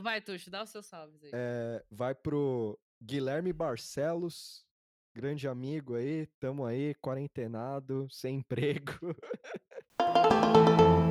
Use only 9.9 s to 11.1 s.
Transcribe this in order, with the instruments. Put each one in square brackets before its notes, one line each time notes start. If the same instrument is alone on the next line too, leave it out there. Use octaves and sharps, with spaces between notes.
[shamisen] F4
[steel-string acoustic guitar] E3
[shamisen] F4
A4
[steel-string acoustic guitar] A3 [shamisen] G4
[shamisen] F4
[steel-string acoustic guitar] E3 [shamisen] A4
[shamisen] A4
[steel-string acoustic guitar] F2 [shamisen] A4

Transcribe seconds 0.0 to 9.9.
Vai, Tuxo, dá os seus salves aí. É, vai pro Guilherme Barcelos, grande amigo aí, tamo aí, quarentenado, sem emprego.